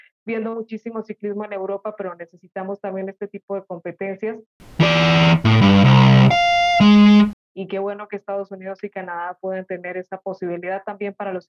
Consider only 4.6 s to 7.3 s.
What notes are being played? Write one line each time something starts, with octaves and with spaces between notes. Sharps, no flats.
E3 D5
A2
G2
C2
F5
G#3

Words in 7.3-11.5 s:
y qué bueno que Estados Unidos y Canadá pueden tener esa posibilidad también para los